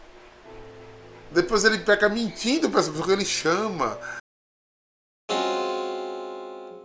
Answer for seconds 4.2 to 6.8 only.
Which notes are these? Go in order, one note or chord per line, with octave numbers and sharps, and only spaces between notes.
G#3 C4 C#4 F4 F#4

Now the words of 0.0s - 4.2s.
Depois ele peca mentindo para porque ele chama,